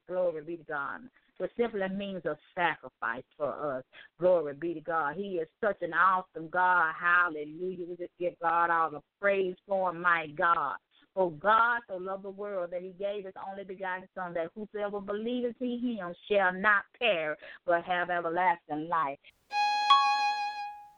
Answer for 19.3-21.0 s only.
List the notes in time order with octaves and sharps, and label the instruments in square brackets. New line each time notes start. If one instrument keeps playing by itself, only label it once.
[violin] G#5
[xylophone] C#6